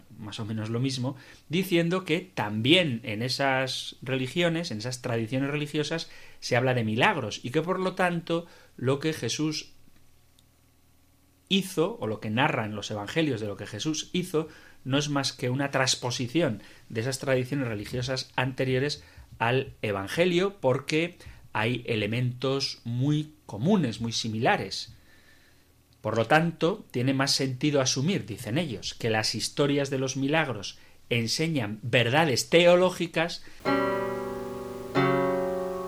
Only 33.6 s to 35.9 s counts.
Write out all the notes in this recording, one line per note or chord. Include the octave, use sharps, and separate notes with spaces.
B2 G3 C#4
C#3 F#3 C#4 G4 C#5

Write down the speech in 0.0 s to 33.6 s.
más o menos lo mismo, diciendo que también en esas religiones, en esas tradiciones religiosas, se habla de milagros y que por lo tanto lo que Jesús hizo, o lo que narran los evangelios de lo que Jesús hizo, no es más que una transposición de esas tradiciones religiosas anteriores al Evangelio, porque hay elementos muy comunes, muy similares. Por lo tanto, tiene más sentido asumir, dicen ellos, que las historias de los milagros enseñan verdades teológicas